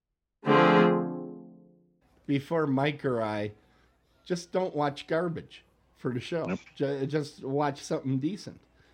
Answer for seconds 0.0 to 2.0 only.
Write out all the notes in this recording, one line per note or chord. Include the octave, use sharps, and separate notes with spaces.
D3 F3 A3 C4 G#4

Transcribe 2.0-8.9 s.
before Mike or I. Just don't watch garbage for the show. Nope. Ju- just watch something decent.